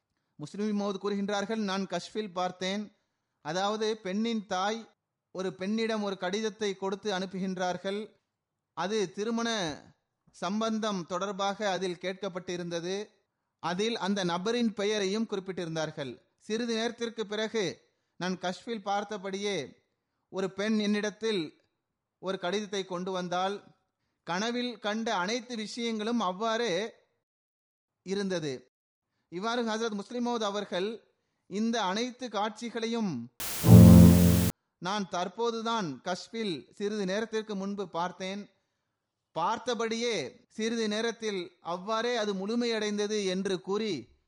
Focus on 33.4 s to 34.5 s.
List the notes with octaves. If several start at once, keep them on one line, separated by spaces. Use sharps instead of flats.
F2 A2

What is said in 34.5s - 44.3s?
நான் தற்போதுதான் கஷ்பில் சிறிது நேரத்திற்கு முன்பு பார்த்தேன். பார்த்தபடியே சிறிது நேரத்தில் அவ்வாறே அது முழுமையடைந்தது என்று கூறி